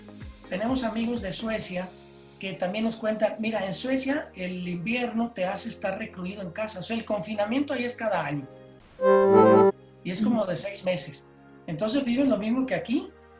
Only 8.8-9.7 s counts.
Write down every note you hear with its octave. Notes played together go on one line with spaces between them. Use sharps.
G3 C5
A2
A4
G3 C5
A4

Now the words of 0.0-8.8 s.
Tenemos amigos de Suecia que también nos cuentan, mira, en Suecia el invierno te hace estar recluido en casa, o sea, el confinamiento ahí es cada año